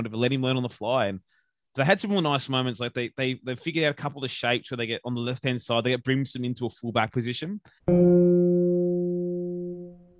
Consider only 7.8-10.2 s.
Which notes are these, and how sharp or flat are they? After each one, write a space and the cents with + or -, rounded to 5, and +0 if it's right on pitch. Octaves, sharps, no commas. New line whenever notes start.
F3 +20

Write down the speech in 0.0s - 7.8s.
Whatever, let him learn on the fly and. They had some more nice moments. Like they they they figured out a couple of shapes where they get on the left hand side, they get Brimson into a fullback position.